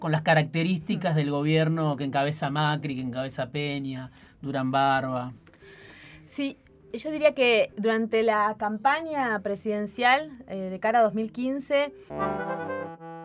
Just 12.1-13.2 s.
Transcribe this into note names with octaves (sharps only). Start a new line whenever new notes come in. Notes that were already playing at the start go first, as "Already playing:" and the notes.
Already playing: D2
G3 G4
E3 B4
C5
G2 B4
C5
E3
E3